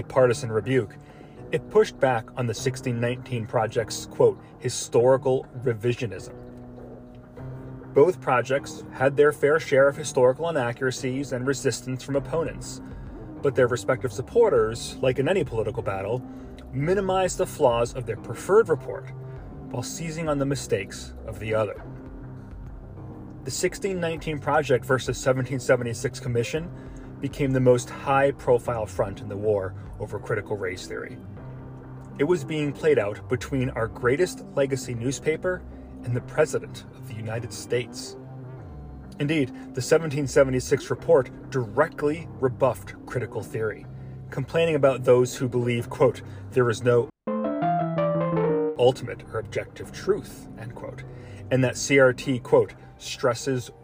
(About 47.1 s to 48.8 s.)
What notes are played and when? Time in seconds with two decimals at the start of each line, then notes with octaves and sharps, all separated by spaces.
47.27 A3 C5
47.44 D4 E5
47.62 E3 F5
47.79 E3 E5
47.97 E3 D5
48.15 E3
48.21 C5
48.33 E3 A4
48.43 A#4
48.49 D4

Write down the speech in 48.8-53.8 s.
ultimate or objective truth, end quote, and that CRT, quote, stresses